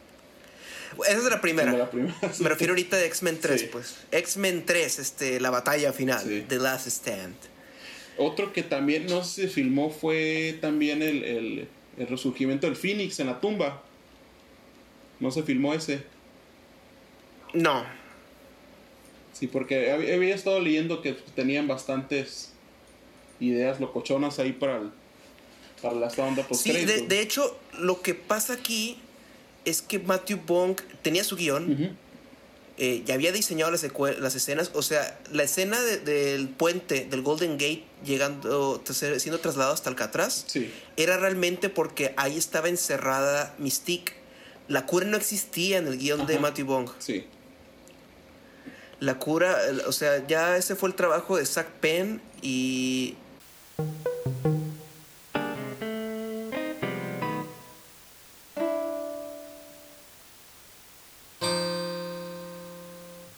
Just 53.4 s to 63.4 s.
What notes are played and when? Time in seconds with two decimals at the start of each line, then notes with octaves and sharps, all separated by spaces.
53.79 D#3
54.06 B4
54.26 C3
54.45 D#3
55.35 D3 G3 A#3 D4 G#4
55.56 C3 G#3
55.82 A3
56.52 C4 C#4 D#4
56.82 C3 F3 G3 G#3 B3
57.21 B1 D#3 A3 B3 B4 B5
58.57 D4 E4
61.42 F3 D#4 D6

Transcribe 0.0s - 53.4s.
Esa es de la primera. La primera, sí. Me refiero ahorita de X-Men 3, Sí. pues. X-Men 3, este, la batalla final, Sí. The Last Stand. Otro que también no se filmó fue también el, el, el resurgimiento del Phoenix en la tumba. No se filmó ese. No. Sí, porque hab- había estado leyendo que tenían bastantes ideas locochonas ahí para, el- para la onda post Sí, de, de hecho, lo que pasa aquí es que Matthew Bong tenía su guion, eh, ya había diseñado las, escenas, o sea, la escena de- del puente del Golden Gate llegando, siendo trasladado hasta Alcatraz, Sí. era realmente porque ahí estaba encerrada Mystique. La cura no existía en el guion de. Matthew Bong. Sí. La cura, o sea, ya ese fue el trabajo de Zack Penn y